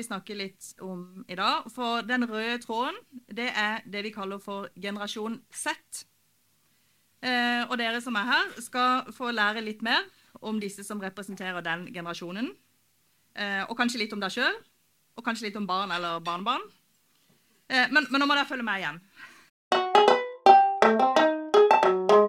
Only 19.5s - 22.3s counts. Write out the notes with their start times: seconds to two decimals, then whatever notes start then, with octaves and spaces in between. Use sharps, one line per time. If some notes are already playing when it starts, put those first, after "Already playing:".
19.72 F#4
19.95 G#4
20.08 B4
20.46 G4
20.82 A3
20.99 C4
21.16 D#4
21.54 G#4
21.71 A5
21.83 F#3
22.09 G#3